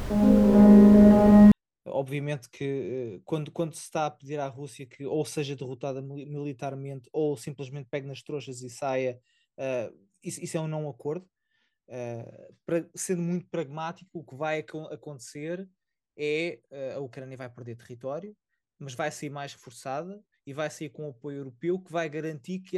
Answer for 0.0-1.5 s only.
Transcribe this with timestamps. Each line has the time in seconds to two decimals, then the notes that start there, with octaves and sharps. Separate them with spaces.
0.10 G#3
0.22 C4
0.27 A#3
0.44 G3
0.53 G#3
0.60 G3
0.77 G3
0.94 G#3
1.10 G#3
1.27 G#3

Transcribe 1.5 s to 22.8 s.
Obviamente que eh, quando, quando se está a pedir à Rússia que ou seja derrotada militarmente ou simplesmente pegue nas trouxas e saia, uh, isso, isso, é um não acordo. Uh, pra, sendo muito pragmático, o que vai ac acontecer é uh, a Ucrânia vai perder território, mas vai sair mais reforçada e vai sair com apoio europeu que vai garantir que